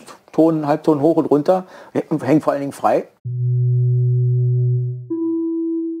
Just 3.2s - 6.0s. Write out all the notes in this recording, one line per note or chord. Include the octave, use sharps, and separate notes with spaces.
B2
E4